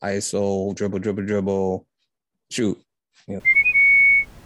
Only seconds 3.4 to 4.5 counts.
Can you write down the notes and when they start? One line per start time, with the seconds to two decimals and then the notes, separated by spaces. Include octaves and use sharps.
3.46 C7
3.55 C#7
3.64 D#7
3.74 C#7